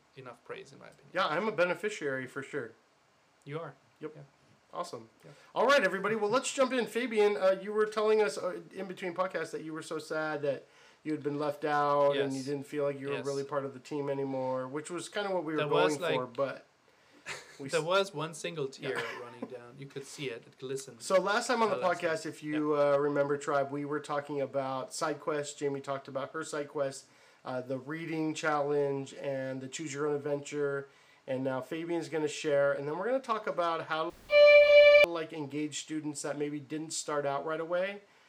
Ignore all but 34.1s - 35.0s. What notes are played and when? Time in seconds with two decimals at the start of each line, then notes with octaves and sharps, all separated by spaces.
34.30 D5
34.65 D5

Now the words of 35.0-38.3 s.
like engage students that maybe didn't start out right away